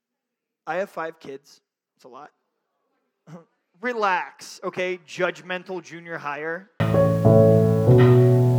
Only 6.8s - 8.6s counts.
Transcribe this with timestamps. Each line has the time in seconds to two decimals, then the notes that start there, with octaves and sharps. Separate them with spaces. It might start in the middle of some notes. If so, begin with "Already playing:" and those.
Already playing: A2 E3 C#5
6.94 C#5
7.25 A2 E3
7.87 B2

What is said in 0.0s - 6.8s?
I have five kids. It's a lot. Relax, okay? Judgmental junior higher.